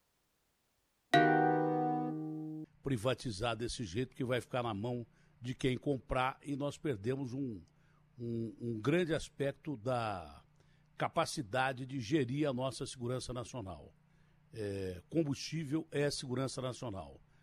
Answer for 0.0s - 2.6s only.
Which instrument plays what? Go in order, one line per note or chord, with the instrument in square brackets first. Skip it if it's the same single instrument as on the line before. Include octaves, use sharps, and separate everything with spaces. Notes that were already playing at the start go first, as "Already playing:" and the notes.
[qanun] D#3 F#4 G4 [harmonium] B3 [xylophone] F5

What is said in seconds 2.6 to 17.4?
privatizar desse jeito, que vai ficar na mão de quem comprar e nós perdemos um, um, um grande aspecto da capacidade de gerir a nossa segurança nacional. É, combustível é segurança nacional.